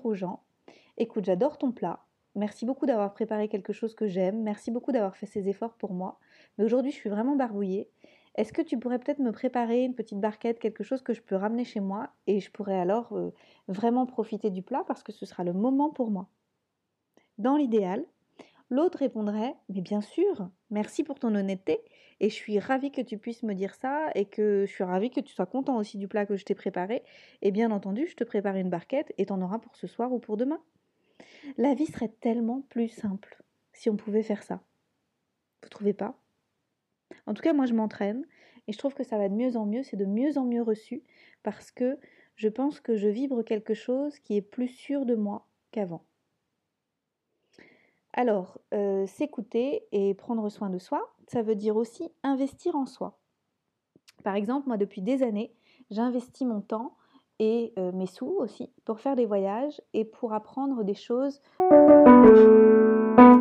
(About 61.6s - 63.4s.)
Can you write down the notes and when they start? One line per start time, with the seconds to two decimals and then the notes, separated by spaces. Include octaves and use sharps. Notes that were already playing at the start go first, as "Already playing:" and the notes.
Already playing: F#4
61.71 D4
61.88 D4
62.06 B3
62.23 A3
63.18 B3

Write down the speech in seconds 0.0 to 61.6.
aux gens Écoute, j'adore ton plat, merci beaucoup d'avoir préparé quelque chose que j'aime, merci beaucoup d'avoir fait ces efforts pour moi, mais aujourd'hui je suis vraiment barbouillée. Est-ce que tu pourrais peut-être me préparer une petite barquette, quelque chose que je peux ramener chez moi et je pourrais alors euh, vraiment profiter du plat parce que ce sera le moment pour moi Dans l'idéal, L'autre répondrait Mais bien sûr, merci pour ton honnêteté, et je suis ravie que tu puisses me dire ça, et que je suis ravie que tu sois content aussi du plat que je t'ai préparé, et bien entendu, je te prépare une barquette, et t'en auras pour ce soir ou pour demain. La vie serait tellement plus simple si on pouvait faire ça. Vous trouvez pas? En tout cas, moi je m'entraîne, et je trouve que ça va de mieux en mieux, c'est de mieux en mieux reçu, parce que je pense que je vibre quelque chose qui est plus sûr de moi qu'avant. Alors, euh, s'écouter et prendre soin de soi, ça veut dire aussi investir en soi. Par exemple, moi, depuis des années, j'investis mon temps et euh, mes sous aussi pour faire des voyages et pour apprendre des choses